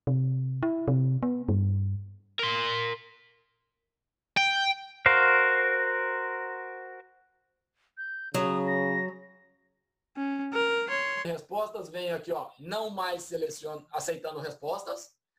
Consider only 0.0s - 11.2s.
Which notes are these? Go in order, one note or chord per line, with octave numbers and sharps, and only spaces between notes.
C3
E4
C3
B3
G2
A#4 C6
G5
F#4 A#4 C5 F5
G6
C#3 F#3 D#6
A#6
C#4
A#4
C#5 C6